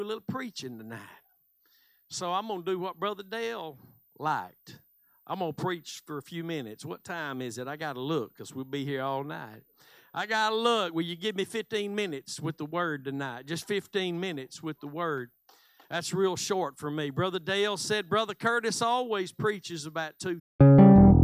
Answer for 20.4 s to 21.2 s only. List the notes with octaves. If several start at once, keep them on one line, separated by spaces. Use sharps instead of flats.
C#3
G3
E1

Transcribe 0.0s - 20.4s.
little preaching tonight. So I'm going to do what Brother Dale liked. I'm going to preach for a few minutes. What time is it? I got to look because we'll be here all night. I got to look. Will you give me 15 minutes with the word tonight? Just 15 minutes with the word. That's real short for me. Brother Dale said, Brother Curtis always preaches about two